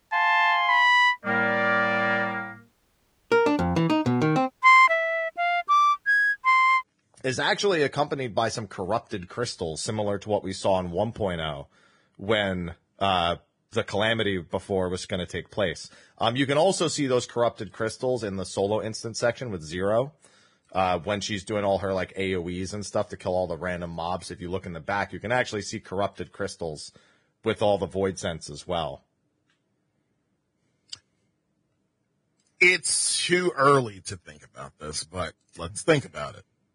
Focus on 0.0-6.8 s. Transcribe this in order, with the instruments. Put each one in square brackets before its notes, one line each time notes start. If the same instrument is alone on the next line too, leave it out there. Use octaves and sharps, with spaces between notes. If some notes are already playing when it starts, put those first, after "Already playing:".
[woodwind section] F5 G#5 C6 [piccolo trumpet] A5
[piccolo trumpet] B5
[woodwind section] A2 G3 A#3 [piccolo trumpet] D5
[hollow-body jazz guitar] A#4
D4
F2
E3
D#4
B2
D#3
C4
[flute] C6
E5
F5
D6
G#6
C6